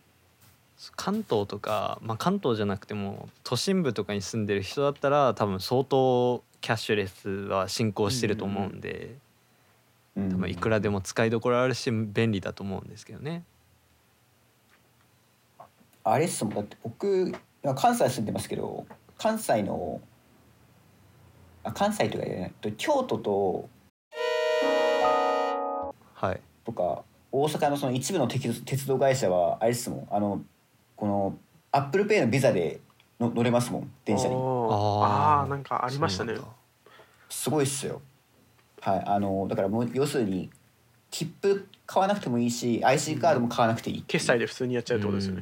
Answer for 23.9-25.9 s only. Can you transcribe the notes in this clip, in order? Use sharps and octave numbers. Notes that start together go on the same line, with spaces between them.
A#4 B4 D#5
B3 C#4 D#4
F#5 A5 D#6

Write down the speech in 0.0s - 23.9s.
関東とか、まあ、関東じゃなくても都心部とかに住んでる人だったら多分相当キャッシュレスは進行してると思うんで、うん多分いくらでも使いどころあるし便利だと思うんですけどね。あれっすもん。だって僕今関西住んでますけど関西のあ関西とか言えないと京都と